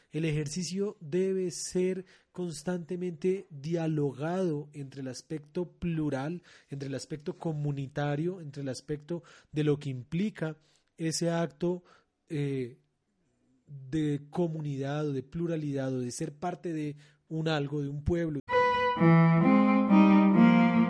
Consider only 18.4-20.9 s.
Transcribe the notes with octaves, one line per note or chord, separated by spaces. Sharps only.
B4
E3
G#3 C4
G3 D#4
F3 A#3